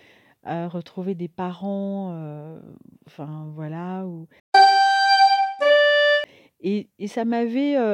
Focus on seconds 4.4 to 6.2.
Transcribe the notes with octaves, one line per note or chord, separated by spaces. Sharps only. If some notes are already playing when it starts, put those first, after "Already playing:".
G5
D5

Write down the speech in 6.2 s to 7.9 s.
et, et ça m'avait,